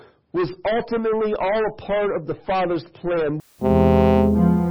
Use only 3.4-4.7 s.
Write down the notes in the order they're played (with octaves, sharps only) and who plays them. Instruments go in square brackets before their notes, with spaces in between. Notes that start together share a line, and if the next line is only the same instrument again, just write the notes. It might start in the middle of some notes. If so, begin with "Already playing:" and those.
[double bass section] E2 [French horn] C3 [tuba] G#3
[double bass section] F3 B3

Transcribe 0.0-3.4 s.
was ultimately all a part of the Father's plan.